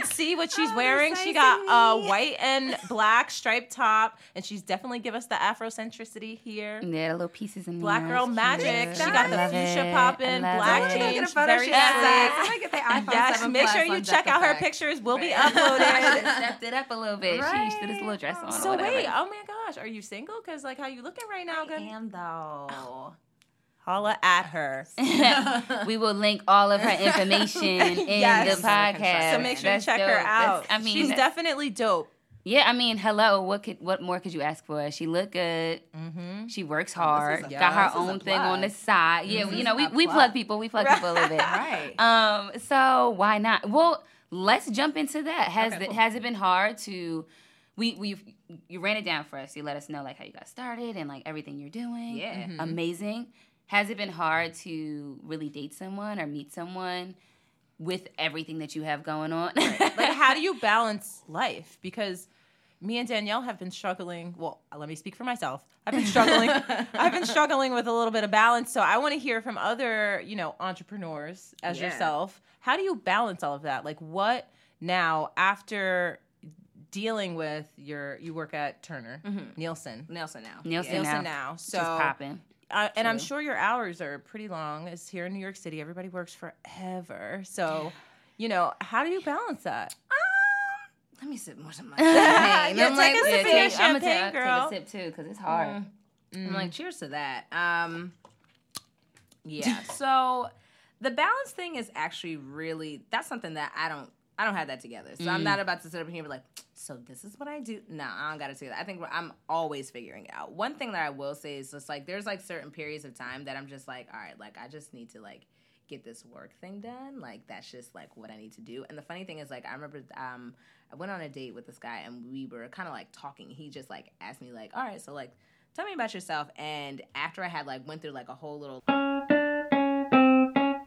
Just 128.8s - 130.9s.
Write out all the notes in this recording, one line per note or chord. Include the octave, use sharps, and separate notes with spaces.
C#4
D4
C#4
C4
C#4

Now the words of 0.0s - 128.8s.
could see what she's Oh, wearing, she got of a white and black striped top, and she's definitely give us the Afrocentricity here. Yeah, little pieces in Black girl It's magic. cute. She got the fuchsia it. poppin', I love black it. I'm gonna get a jeans, very shoot. sick. I'm gonna get the iPhone Yes, make sure you check out her Deck pictures. Will be Right. I should uploaded. stepped it up a little bit. She should this little dress on. so whatever. wait, oh my gosh, are you single? Because like how you looking right now? I Good. am though. Holla at her. we will link all of her information in Yes. the podcast. So make sure you That's check her out. That's- I mean, she's definitely dope. yeah. I mean, hello. What could what more could you ask for? She look good. Mm-hmm. She works hard. a- got yeah, her this is a own thing on the side. Yeah, This you know, we, a we plug. plug people. We plug people a little bit. Right. Um. So why not? Well, let's jump into that. Has Okay, it cool. has it been hard to? We we you ran it down for us. You let us know like how you got started and like everything you're doing. Yeah. Mm-hmm. Amazing. Has it been hard to really date someone or meet someone with everything that you have going on? like how do you balance life because me and danielle have been struggling well let me speak for myself i've been struggling i've been struggling with a little bit of balance so i want to hear from other you know entrepreneurs as Yeah. yourself how do you balance all of that like what now after dealing with your you work at turner mm-hmm. nielsen Nelson now. Nielsen Yeah. nielsen now. now so popping. Uh, and I'm sure your hours are pretty long. As here in New York City, everybody works forever. So, you know, how do you balance that? Let me sip more of my Yeah, champagne. I'm like, take a sip of yeah, your take- champagne, I'm gonna take, girl. take a sip too because it's hard. I'm like, cheers to that. Um, yeah. So the balance thing is actually really that's something that I don't I don't have that together. So I'm not about to sit up here and be like, so this is what I do. No, I don't got it together. I think I'm always figuring it out. One thing that I will say is just like there's like certain periods of time that I'm just like, all right, like I just need to like get this work thing done. Like that's just like what I need to do. And the funny thing is like I remember um I went on a date with this guy and we were kind of like talking. He just like asked me like, all right, so like tell me about yourself and after i had like went through like a whole little